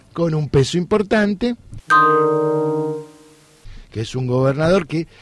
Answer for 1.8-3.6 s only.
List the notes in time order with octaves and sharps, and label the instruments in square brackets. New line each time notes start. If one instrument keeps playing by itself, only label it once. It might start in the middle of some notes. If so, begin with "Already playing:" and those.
[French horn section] D3 D#3 A#4 [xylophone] C6 D#6 G6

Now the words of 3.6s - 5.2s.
que es un gobernador que